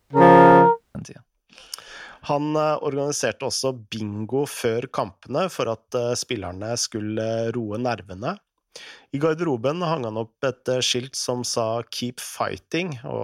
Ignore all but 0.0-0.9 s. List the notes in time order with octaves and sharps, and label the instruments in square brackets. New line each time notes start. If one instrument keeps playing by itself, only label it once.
[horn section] C#3 F3 A#4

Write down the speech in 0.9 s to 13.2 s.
den tida. Han organiserte også bingo før kampene for at spillerne skulle roe nervene. I garderoben hang han opp et skilt som sa 'Keep fighting',